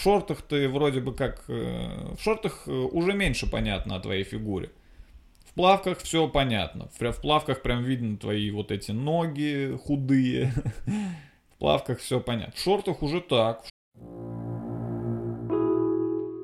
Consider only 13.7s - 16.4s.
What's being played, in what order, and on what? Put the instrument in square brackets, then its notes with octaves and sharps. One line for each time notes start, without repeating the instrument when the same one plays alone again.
[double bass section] A#1
[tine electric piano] E4 F#4 G#4